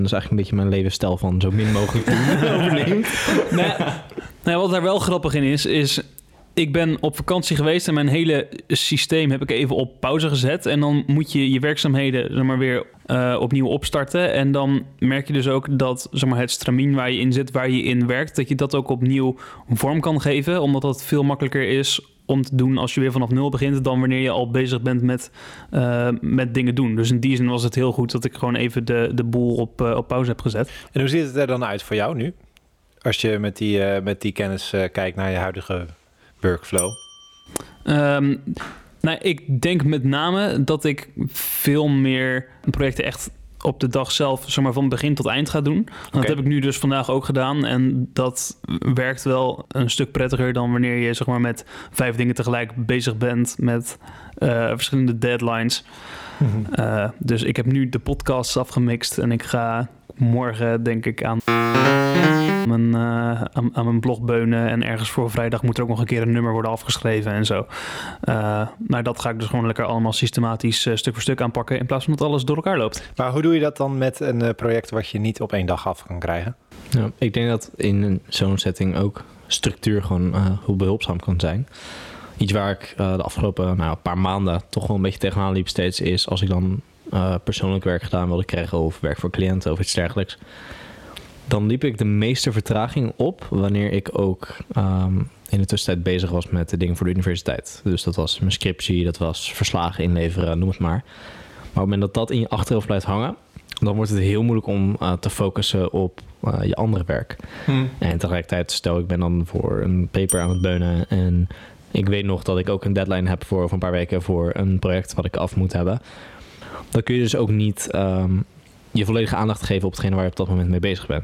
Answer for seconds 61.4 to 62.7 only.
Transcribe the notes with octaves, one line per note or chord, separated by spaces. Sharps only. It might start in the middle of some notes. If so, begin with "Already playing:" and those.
A#2
C3
C#3
F3
D#3
G3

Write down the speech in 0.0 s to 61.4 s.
En dat is eigenlijk een beetje mijn levensstijl van zo min mogelijk overneemt. Nee, nee, wat daar wel grappig in is, is ik ben op vakantie geweest en mijn hele systeem heb ik even op pauze gezet. En dan moet je je werkzaamheden zeg maar, weer uh, opnieuw opstarten. En dan merk je dus ook dat zeg maar, het stramien waar je in zit, waar je in werkt, dat je dat ook opnieuw vorm kan geven. Omdat dat veel makkelijker is om te doen als je weer vanaf nul begint, dan wanneer je al bezig bent met, uh, met dingen doen. Dus in die zin was het heel goed dat ik gewoon even de, de boel op, uh, op pauze heb gezet. En hoe ziet het er dan uit voor jou nu? Als je met die, met die kennis kijkt naar je huidige workflow? Um, nou, ik denk met name dat ik veel meer projecten echt op de dag zelf, zeg maar, van begin tot eind ga doen. Okay. Dat heb ik nu dus vandaag ook gedaan. En dat werkt wel een stuk prettiger dan wanneer je, zeg maar, met vijf dingen tegelijk bezig bent met verschillende deadlines. Mm -hmm. uh, dus ik heb nu de podcasts afgemixt en ik ga morgen denk ik aan